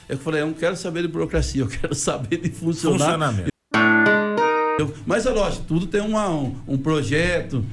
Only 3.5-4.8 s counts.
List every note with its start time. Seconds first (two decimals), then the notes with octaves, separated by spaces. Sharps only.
3.74 A2 D4
4.06 G#3
4.37 D#4 A#4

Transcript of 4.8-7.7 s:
Eu, mas é lógico, tudo tem uma, um, um, projeto.